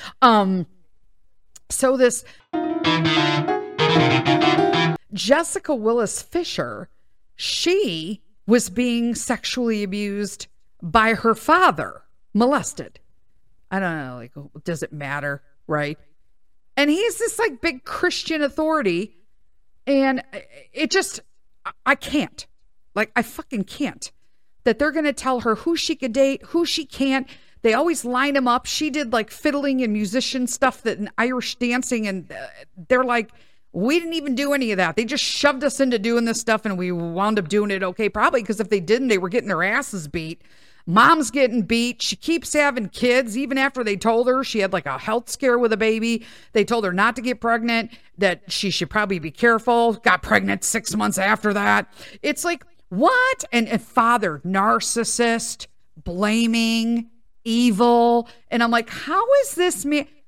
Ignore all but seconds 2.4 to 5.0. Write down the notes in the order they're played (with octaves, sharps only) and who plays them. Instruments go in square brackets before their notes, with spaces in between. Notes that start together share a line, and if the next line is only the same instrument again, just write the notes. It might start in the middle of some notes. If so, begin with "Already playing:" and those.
[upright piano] D#4 F4
D#4
E4
[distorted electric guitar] E3 [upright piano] D#4
[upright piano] E4
[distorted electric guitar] D#3
[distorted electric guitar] D3 [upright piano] D#4 F4
[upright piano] F#4 G#4
[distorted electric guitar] D#3 [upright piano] G#4 A#4
[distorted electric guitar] E3
[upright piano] D#4 F4
[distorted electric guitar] C3
[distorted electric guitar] C3 [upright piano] E4
[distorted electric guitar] C#3 [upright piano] D#4 F4
[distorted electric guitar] D3 [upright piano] E4 F#4
[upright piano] F4 G4
[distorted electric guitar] E3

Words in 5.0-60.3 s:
Jessica Willis Fisher, she was being sexually abused by her father, molested. I don't know, like, does it matter? Right. And he's this like big Christian authority. And it just, I can't. Like, I fucking can't. That they're going to tell her who she could date, who she can't. They always line them up. She did like fiddling and musician stuff that and Irish dancing, and uh, they're like, we didn't even do any of that. They just shoved us into doing this stuff, and we wound up doing it okay. Probably because if they didn't, they were getting their asses beat. Mom's getting beat. She keeps having kids, even after they told her she had like a health scare with a baby. They told her not to get pregnant, that she should probably be careful. Got pregnant six months after that. It's like, what? And, and father, narcissist, blaming, evil. And I'm like, how is this me?